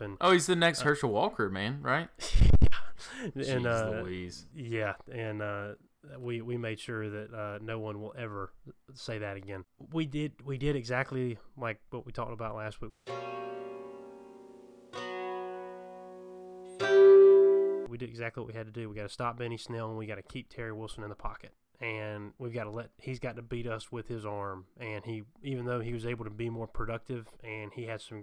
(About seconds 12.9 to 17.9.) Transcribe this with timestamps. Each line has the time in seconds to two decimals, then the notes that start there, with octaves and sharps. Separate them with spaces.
13.07 B2 G3 A#3 C#4
14.93 F#3 B3 F#4
16.80 G3 C#4 E4 G4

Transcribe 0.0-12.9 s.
And oh, he's the next uh, Herschel Walker, man, right? and Jeez uh, Louise. yeah, and uh, we we made sure that uh, no one will ever say that again. We did we did exactly like what we talked about last week.